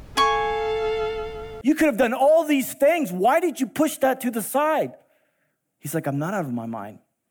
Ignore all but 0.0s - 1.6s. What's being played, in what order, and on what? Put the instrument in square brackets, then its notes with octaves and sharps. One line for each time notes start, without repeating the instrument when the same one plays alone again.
[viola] A4 F5 [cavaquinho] G#5 C#6